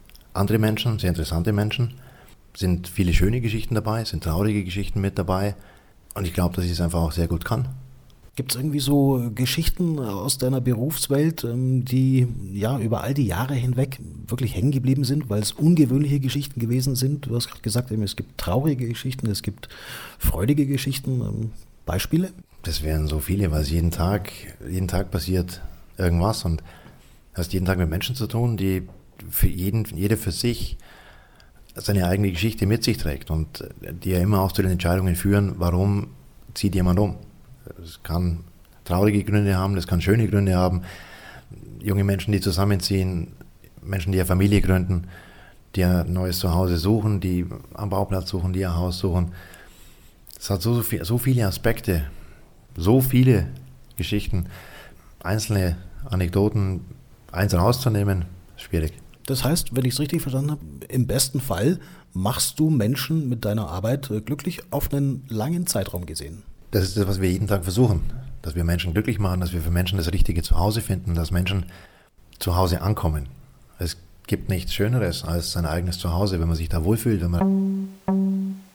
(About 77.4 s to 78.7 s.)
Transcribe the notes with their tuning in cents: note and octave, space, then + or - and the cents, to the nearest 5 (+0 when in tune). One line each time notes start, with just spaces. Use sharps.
G3 -20
G3 -30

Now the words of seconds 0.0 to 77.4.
andere Menschen, sehr interessante Menschen sind viele schöne Geschichten dabei, sind traurige Geschichten mit dabei. Und ich glaube, dass ich es einfach auch sehr gut kann. Gibt es irgendwie so Geschichten aus deiner Berufswelt, ähm, die ja über all die Jahre hinweg wirklich hängen geblieben sind, weil es ungewöhnliche Geschichten gewesen sind? Du hast gerade gesagt, es gibt traurige Geschichten, es gibt freudige Geschichten. Ähm, Beispiele? Das wären so viele, weil es jeden Tag, jeden Tag passiert irgendwas und hast jeden Tag mit Menschen zu tun, die für jeden, jeder für sich seine eigene Geschichte mit sich trägt und die ja immer auch zu den Entscheidungen führen, warum zieht jemand um. Es kann traurige Gründe haben, das kann schöne Gründe haben. Junge Menschen, die zusammenziehen, Menschen, die eine Familie gründen, die ein neues Zuhause suchen, die am Bauplatz suchen, die ein Haus suchen. Es hat so, so, so viele Aspekte, so viele Geschichten, einzelne Anekdoten einzeln rauszunehmen, schwierig. Das heißt, wenn ich es richtig verstanden habe, im besten Fall machst du Menschen mit deiner Arbeit äh, glücklich auf einen langen Zeitraum gesehen. Das ist das, was wir jeden Tag versuchen, dass wir Menschen glücklich machen, dass wir für Menschen das richtige Zuhause finden, dass Menschen zu Hause ankommen. Es gibt nichts Schöneres als sein eigenes Zuhause, wenn man sich da wohlfühlt, wenn man